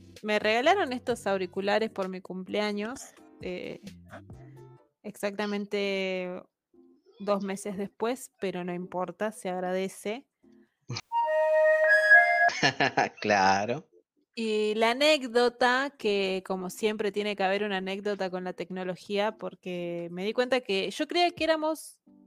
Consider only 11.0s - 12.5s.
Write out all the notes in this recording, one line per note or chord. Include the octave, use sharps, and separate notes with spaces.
A#5
D#5
G#6
F5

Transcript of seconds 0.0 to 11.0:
me regalaron estos auriculares por mi cumpleaños. Eh, exactamente dos meses después, pero no importa, se agradece.